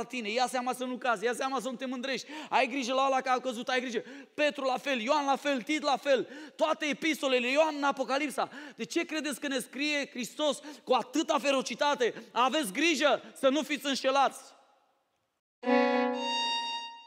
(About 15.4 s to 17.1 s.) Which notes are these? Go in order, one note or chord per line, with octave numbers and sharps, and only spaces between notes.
B3 C#4
A#5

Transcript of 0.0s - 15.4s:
tine, ia seama să nu cazi, ia seama să nu te mândrești, ai grijă la ăla că a căzut, ai grijă. Petru la fel, Ioan la fel, Tit la fel, toate epistolele, Ioan în Apocalipsa. De ce credeți că ne scrie Hristos cu atâta ferocitate? Aveți grijă să nu fiți înșelați.